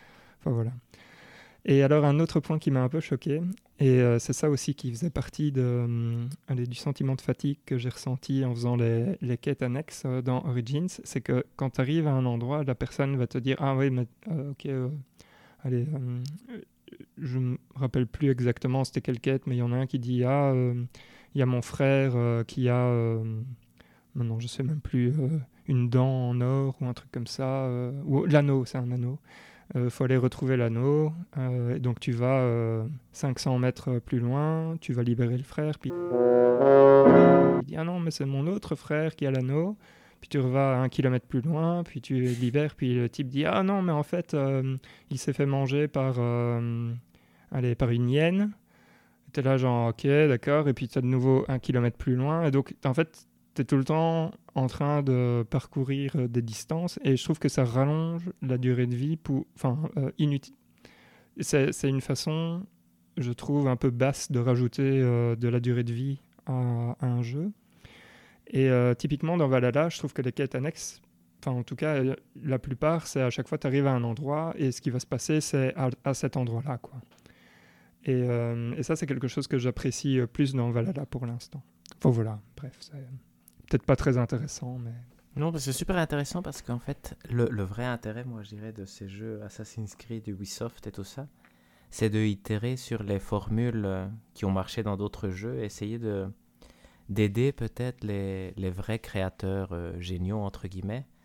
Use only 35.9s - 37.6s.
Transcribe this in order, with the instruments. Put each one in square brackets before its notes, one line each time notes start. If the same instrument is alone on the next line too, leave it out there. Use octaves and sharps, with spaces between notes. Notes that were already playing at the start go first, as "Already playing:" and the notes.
Already playing: [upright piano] F3
[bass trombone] B2
C#3
[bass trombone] C#3 [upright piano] F3 B3 D#4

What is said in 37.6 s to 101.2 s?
il dit Ah non, mais c'est mon autre frère qui a l'anneau. Puis tu vas un kilomètre plus loin, puis tu libères, puis le type dit Ah non, mais en fait, il s'est fait manger par, allez, par une hyène. Tu es là, genre, ok, d'accord, et puis tu as de nouveau un kilomètre plus loin. Et donc, en fait, tu es tout le temps en train de parcourir des distances, et je trouve que ça rallonge la durée de vie, pour, enfin, inutile c'est une façon, je trouve, un peu basse de rajouter euh, de la durée de vie à, un jeu. Et euh, typiquement, dans Valhalla, je trouve que les quêtes annexes, enfin en tout cas, euh, la plupart, c'est à chaque fois tu arrives à un endroit et ce qui va se passer, c'est à, cet endroit-là. quoi. Et, et, ça, c'est quelque chose que j'apprécie plus dans Valhalla pour l'instant. Enfin voilà, bref, c'est peut-être pas très intéressant, mais... Non, c'est super intéressant parce qu'en fait, le, vrai intérêt, moi je dirais, de ces jeux Assassin's Creed, Ubisoft et tout ça, c'est de itérer sur les formules euh, qui ont marché dans d'autres jeux, essayer de d'aider peut-être les, les, vrais créateurs euh, géniaux, entre guillemets,